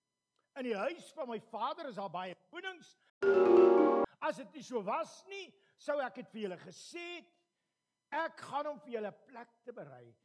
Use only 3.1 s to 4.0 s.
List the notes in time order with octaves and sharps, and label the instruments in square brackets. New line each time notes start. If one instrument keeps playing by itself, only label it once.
[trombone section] G3 A#3 C#4 [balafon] G4
[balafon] F#4
F4
F#4
D#4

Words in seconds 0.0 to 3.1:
In die huis van my Vader is daar baie wonings.